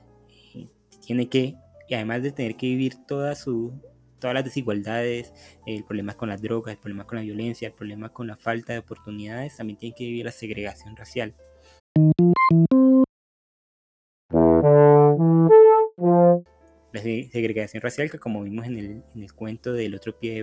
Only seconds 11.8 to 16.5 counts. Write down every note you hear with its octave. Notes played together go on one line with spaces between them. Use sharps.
D#3
F3
C6
E3
C4
E2
D3
E3
A4
F3